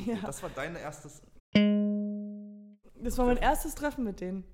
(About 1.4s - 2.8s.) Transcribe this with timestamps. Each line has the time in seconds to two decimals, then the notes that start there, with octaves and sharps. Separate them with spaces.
1.55 G#3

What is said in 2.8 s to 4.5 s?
das war mein erstes Treffen mit denen.